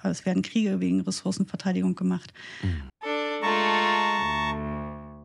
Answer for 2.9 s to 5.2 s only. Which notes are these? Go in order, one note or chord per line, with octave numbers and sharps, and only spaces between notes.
D4 A4
G#3 A3 F4 A5 A#5 C#6
D2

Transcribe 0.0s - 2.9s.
Es werden Kriege wegen Ressourcenverteidigung gemacht. Mhm.